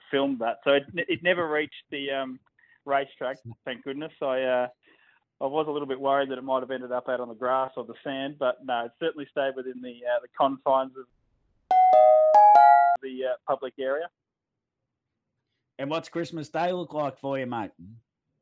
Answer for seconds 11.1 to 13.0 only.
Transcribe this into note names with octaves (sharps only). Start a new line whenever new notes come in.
F#5
D#5
G#5
F5